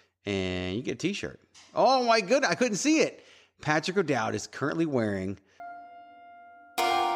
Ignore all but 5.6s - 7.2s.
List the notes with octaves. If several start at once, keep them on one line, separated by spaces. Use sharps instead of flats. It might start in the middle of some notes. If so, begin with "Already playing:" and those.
Already playing: F5
F4 A#4 D5 F5 F#5
G5